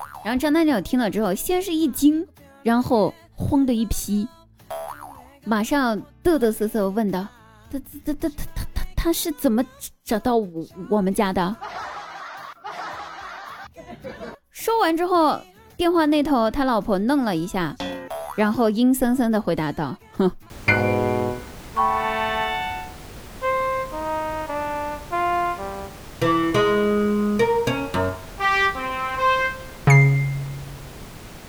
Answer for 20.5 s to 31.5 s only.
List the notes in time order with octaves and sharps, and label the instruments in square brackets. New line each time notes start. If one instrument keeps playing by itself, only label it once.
[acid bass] G#2 [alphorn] B2 [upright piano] F#6 C7 D7
[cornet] A3 [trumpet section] F#5 A5 [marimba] G5 B5 C#6
[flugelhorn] C5
D#4
D4
F4
G3
[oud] E3
G#3
A#4
C#4
F#2
[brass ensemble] G4
C4
C5
[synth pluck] C#3 C7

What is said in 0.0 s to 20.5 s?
然后张大鸟听了之后，先是一惊，然后慌的一批，马上嘚嘚瑟瑟问道：“他他他他他他他是怎么找到我我们家的？”说完之后，电话那头他老婆愣了一下，然后阴森森的回答道：“哼，